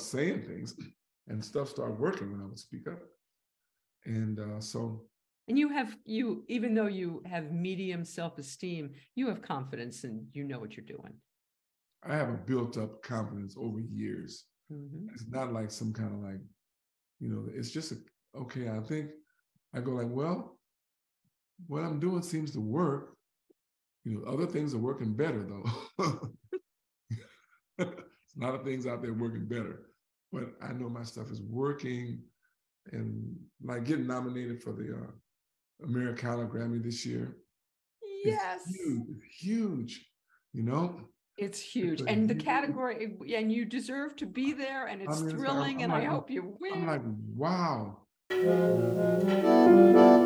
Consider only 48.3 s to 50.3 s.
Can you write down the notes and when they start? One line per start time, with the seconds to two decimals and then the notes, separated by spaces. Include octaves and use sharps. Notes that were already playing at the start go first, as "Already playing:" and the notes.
Already playing: F#4
48.42 F3 G#3
48.66 A#2
48.91 F3 G#3
49.15 G3
49.41 B3 E4 A4 D5
49.66 G3 F4
49.90 B3 E4 A4 D5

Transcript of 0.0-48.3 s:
saying things, and stuff started working when I would speak up. And uh, so and you have you even though you have medium self-esteem you have confidence and you know what you're doing i have a built up confidence over years mm-hmm. it's not like some kind of like you know it's just a, okay i think i go like well what i'm doing seems to work you know other things are working better though a lot of things out there working better but i know my stuff is working and like getting nominated for the uh, Americana Grammy this year. Yes. It's huge, it's huge, you know? It's huge. It's and the category, and you deserve to be there, and it's I mean, thrilling, I'm, I'm and like, I hope you win. I'm like, wow,